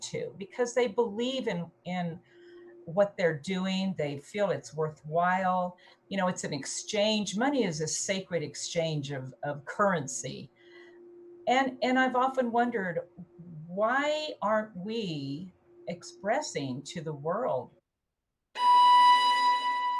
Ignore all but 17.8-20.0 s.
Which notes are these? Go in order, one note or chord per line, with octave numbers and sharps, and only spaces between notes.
B5